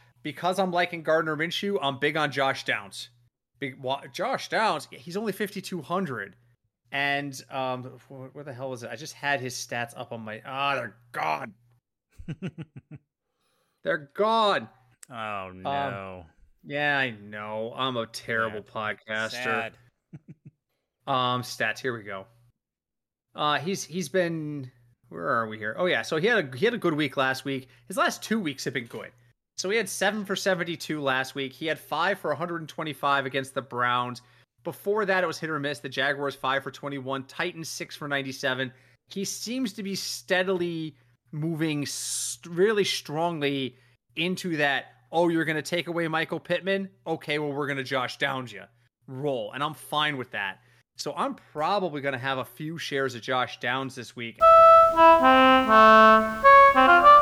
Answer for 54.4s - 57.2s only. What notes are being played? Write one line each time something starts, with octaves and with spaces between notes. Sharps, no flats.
E5
E4
C4
A3
C#5
C4
F4
D5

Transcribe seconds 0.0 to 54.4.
because I'm liking Gardner Minshew, I'm big on Josh Downs. Big Josh Downs, he's only 5,200. And um, where the hell was it? I just had his stats up on my. Ah, oh, they're gone. They're gone. Oh um, no. Um, yeah, I know. I'm a terrible Sad. podcaster. um, stats. Here we go. Uh, he's he's been. Where are we here? Oh yeah, so he had a he had a good week last week. His last two weeks have been good. So he had seven for 72 last week. He had five for 125 against the Browns. Before that, it was hit or miss. The Jaguars five for 21, Titans six for 97. He seems to be steadily moving st- really strongly into that. Oh, you're going to take away Michael Pittman? Okay, well, we're going to Josh Downs you. Roll. And I'm fine with that. So I'm probably going to have a few shares of Josh Downs this week.